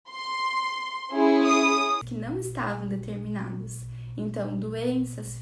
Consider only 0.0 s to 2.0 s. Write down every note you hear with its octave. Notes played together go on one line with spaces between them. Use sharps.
C6
C#4 E4 G#4
D#6